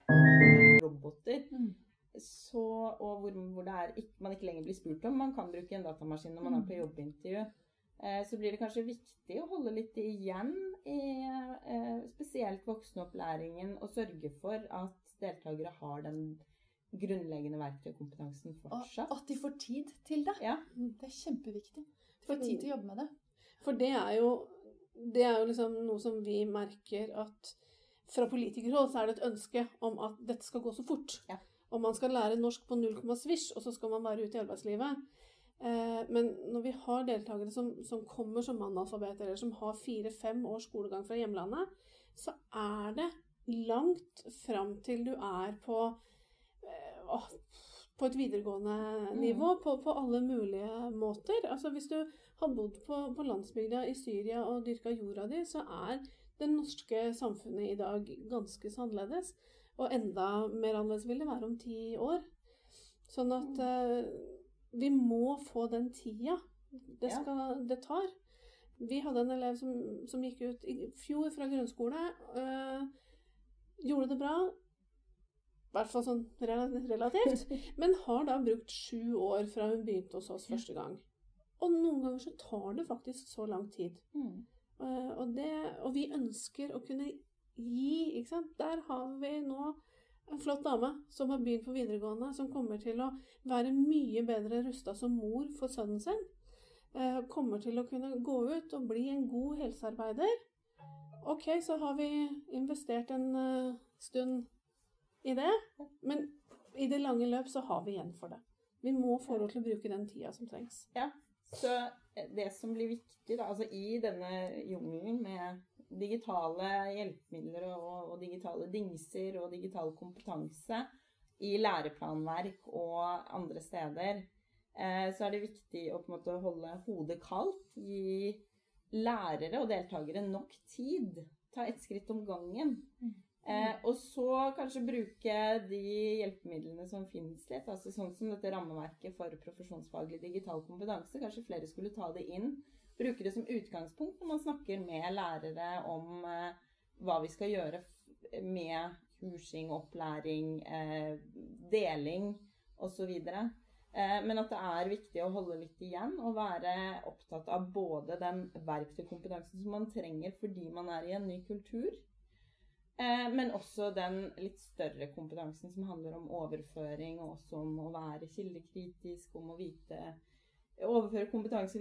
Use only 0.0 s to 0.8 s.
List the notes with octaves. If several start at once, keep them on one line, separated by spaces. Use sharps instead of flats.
C3 D#3 G#6
A#6
A#2 D3 C7